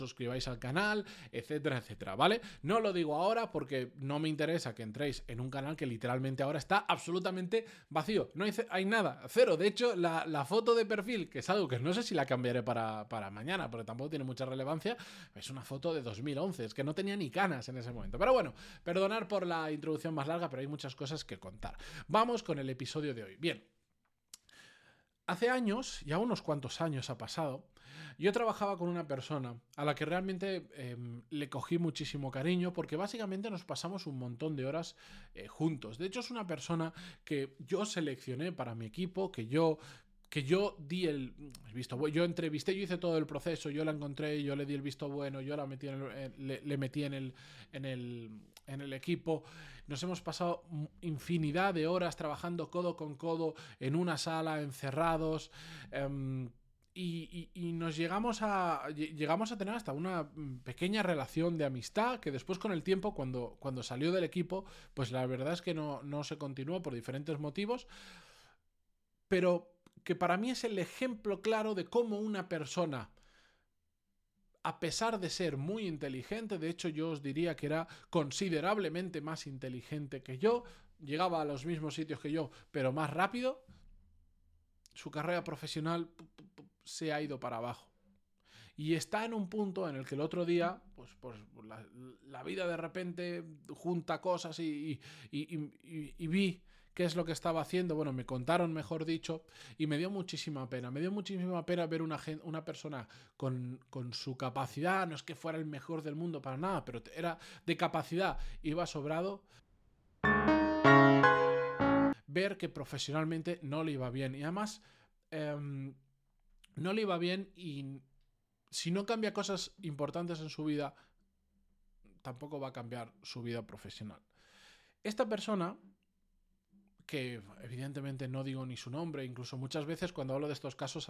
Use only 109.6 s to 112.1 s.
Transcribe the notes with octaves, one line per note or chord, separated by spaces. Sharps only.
D2 G#3 C#6 A6
D#4
C#3 E5 C#6 F6 A#6
B4 G#5 C6 F#6 G#6
A1 C#4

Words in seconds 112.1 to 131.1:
ver que profesionalmente no le iba bien. Y además, em, no le iba bien y si no cambia cosas importantes en su vida, tampoco va a cambiar su vida profesional. Esta persona que evidentemente no digo ni su nombre, incluso muchas veces cuando hablo de estos casos